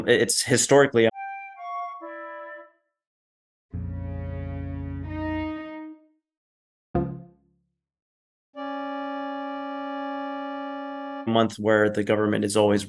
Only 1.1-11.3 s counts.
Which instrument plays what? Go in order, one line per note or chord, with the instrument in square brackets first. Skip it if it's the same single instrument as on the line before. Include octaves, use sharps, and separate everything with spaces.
[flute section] G5
F5 C#6
E4 D5
[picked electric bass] A#1 F2 [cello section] C#3
[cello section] D#4
[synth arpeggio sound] C#2 F3
[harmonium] C#4 D5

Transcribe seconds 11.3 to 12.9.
month where the government is always